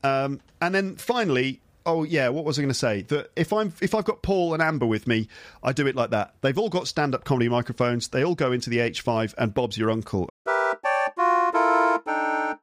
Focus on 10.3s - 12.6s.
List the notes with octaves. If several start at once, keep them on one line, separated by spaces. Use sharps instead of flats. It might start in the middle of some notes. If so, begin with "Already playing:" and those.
G4 A#4 B4 E5
C#5 D5 G5 A5
F4 F#4
E4 F4 A4 A#4
D4 D#4 A4 G5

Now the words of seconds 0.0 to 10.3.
Um, and then finally, Oh yeah, what was I going to say? That if I'm if I've got Paul and Amber with me, I do it like that. They've all got stand-up comedy microphones. They all go into the H5, and Bob's your uncle.